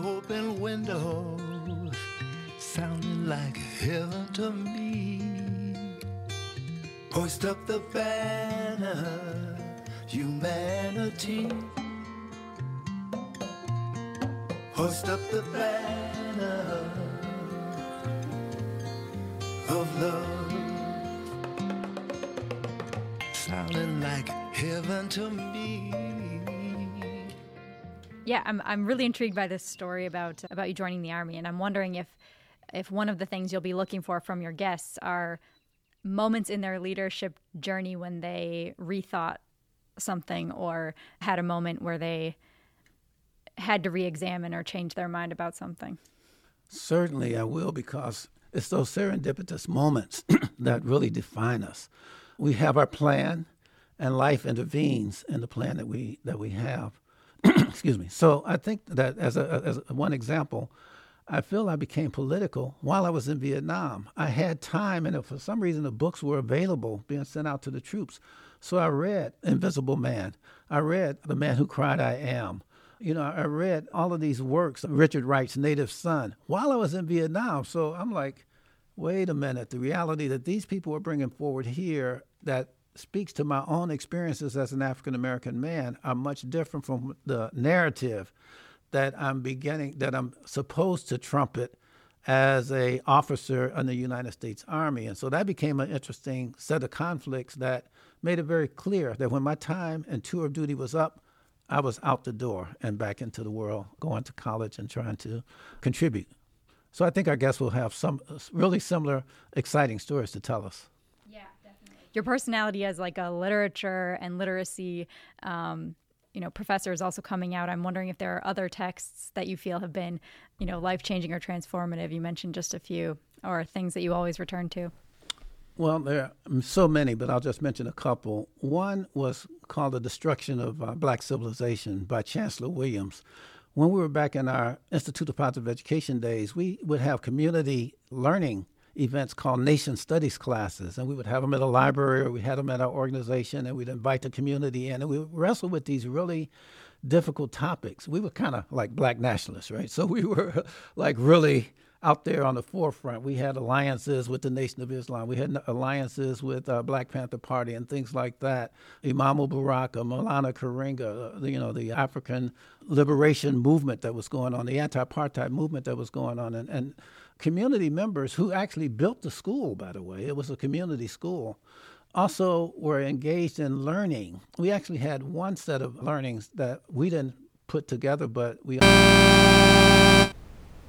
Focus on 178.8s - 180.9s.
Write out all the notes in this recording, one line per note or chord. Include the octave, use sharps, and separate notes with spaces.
A#1 G3 G5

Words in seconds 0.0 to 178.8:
open window, sounding like heaven to me. Hoist up the banner, humanity. Hoist up the banner of love. Sounding like heaven to me. Yeah, I'm I'm really intrigued by this story about about you joining the army, and I'm wondering if if one of the things you'll be looking for from your guests are moments in their leadership journey when they rethought something or had a moment where they had to re-examine or change their mind about something? Certainly, I will because it's those serendipitous moments that really define us. We have our plan, and life intervenes in the plan that we that we have. Excuse me. So I think that as a, as one example, I feel I became political while I was in Vietnam. I had time, and for some reason, the books were available being sent out to the troops. So I read Invisible Man. I read The Man Who Cried I Am. You know, I read all of these works, Richard Wright's Native Son, while I was in Vietnam. So I'm like, wait a minute. The reality that these people are bringing forward here that speaks to my own experiences as an African American man are much different from the narrative that I'm beginning that I'm supposed to trumpet as a officer in the United States Army. And so that became an interesting set of conflicts that made it very clear that when my time and tour of duty was up, I was out the door and back into the world, going to college and trying to contribute. So I think our guests will have some really similar, exciting stories to tell us. Yeah, definitely. Your personality as like a literature and literacy um, you know professor is also coming out i'm wondering if there are other texts that you feel have been you know life changing or transformative you mentioned just a few or things that you always return to well there are so many but i'll just mention a couple. One was called the destruction of uh, black civilization by chancellor williams. When we were back in our institute of positive education days we would have community learning events called nation studies classes, and we would have them at a library or we had them at our organization, and we'd invite the community in, and we wrestle with these really difficult topics. We were kind of like black nationalists, right? So we were like really out there on the forefront. We had alliances with the Nation of Islam. We had alliances with uh, Black Panther Party and things like that. Imam Baraka, Maulana Karenga, uh, you know, the African liberation movement that was going on, the anti-apartheid movement that was going on, and, and community members who actually built the school, by the way, it was a community school, also were engaged in learning. We actually had one set of learnings that we didn't put together, but we